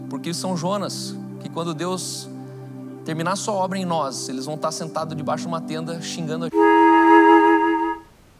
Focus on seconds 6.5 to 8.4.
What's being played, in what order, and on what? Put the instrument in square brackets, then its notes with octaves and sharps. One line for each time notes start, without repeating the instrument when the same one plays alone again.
[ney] E4 [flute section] G#4 A#5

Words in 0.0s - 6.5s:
Porque são Jonas, que quando Deus terminar sua obra em nós, eles vão estar sentados debaixo de uma tenda xingando a